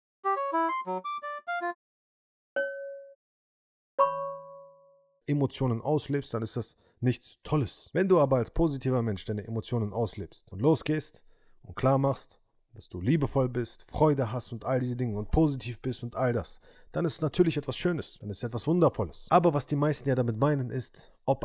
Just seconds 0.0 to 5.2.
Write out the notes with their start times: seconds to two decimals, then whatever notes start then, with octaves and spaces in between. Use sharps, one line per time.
0.25 G4
0.37 C#5
0.53 E4
0.69 C6
0.86 F#3
1.05 D6
1.23 D5
1.48 F5
1.61 F4
2.56 C#5
3.99 C#5 B5 C#6